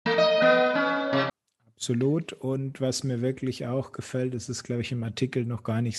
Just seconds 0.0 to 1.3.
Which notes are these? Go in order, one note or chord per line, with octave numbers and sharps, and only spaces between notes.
A3
D#5
B3
C#4
C3